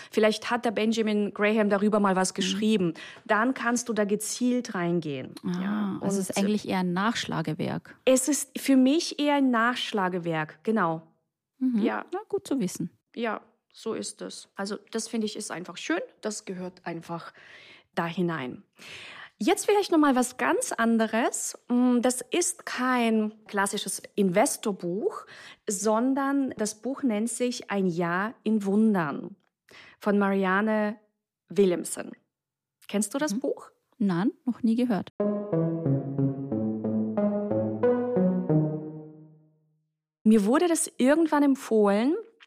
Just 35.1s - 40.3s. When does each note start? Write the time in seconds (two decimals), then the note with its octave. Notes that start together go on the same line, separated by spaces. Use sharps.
35.20 G#3
35.52 E3
35.85 C#3
36.18 C#3
36.52 A2
36.84 A2
37.17 G#3
37.51 A2
37.83 B3
38.16 F#3
38.49 D#3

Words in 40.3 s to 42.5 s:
Mir wurde das irgendwann empfohlen